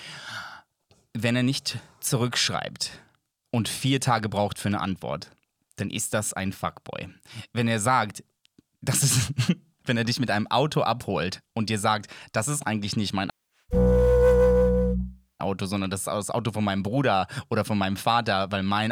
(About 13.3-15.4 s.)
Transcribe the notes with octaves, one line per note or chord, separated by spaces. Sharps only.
B1 F#3 B4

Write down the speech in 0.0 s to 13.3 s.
Wenn er nicht zurückschreibt und vier Tage braucht für eine Antwort, dann ist das ein Fuckboy. Wenn er sagt, das ist, wenn er dich mit einem Auto abholt und dir sagt, das ist eigentlich nicht mein